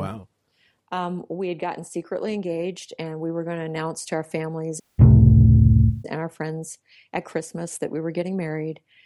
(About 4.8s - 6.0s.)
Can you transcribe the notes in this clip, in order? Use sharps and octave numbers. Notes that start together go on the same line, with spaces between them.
F1 C#2 A2 C3